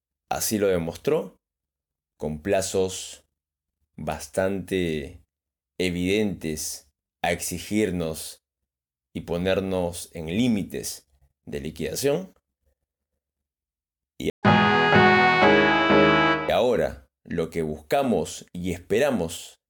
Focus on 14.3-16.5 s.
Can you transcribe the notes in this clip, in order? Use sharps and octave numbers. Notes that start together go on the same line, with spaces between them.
E2 B2 G#3 G#4
E2 B2 G#3 F#4
D#2 D#3 G#3 C#4 E4 G#4
D#2 D#3 G#3 C#4 G#4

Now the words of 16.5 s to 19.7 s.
ahora lo que buscamos y esperamos